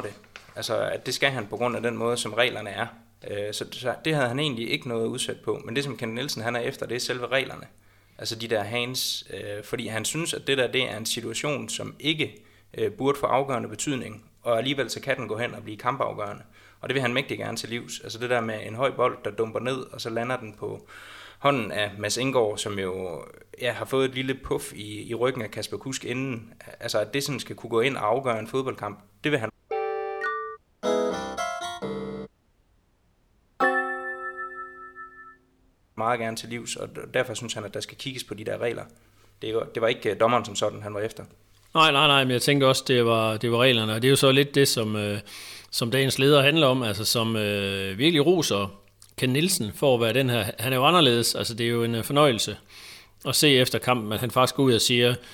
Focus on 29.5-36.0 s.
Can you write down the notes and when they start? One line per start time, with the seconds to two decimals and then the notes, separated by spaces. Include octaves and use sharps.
29.71 G4 A4 D5
30.21 D6 F#6 A#6
30.83 G#3 B3 D#4 E4 G#4
31.10 C2 C3 G3 D4 D5
31.37 C#5 E5 F5 B5 C6
31.61 F4 A#5 B5 C#6
31.82 C2 D3
33.60 C4 F#4 C5 E6 A6